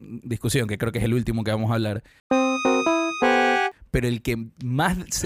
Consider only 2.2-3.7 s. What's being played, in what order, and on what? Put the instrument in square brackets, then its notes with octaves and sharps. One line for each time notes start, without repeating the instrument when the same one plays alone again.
[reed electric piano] C4 [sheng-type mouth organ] D#6
[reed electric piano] C4 F#4 A#4
E4
[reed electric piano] B3 A4 C5 [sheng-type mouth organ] G4 F#5 G#5